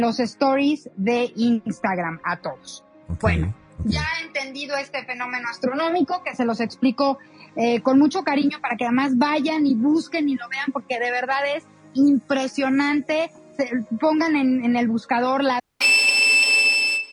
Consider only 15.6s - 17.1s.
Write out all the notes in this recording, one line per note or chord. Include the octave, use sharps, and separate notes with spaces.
E7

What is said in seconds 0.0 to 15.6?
los stories de Instagram a todos. bueno, ya he entendido este fenómeno astronómico que se los explico eh, con mucho cariño para que además vayan y busquen y lo vean porque de verdad es impresionante. Pongan en, en el buscador la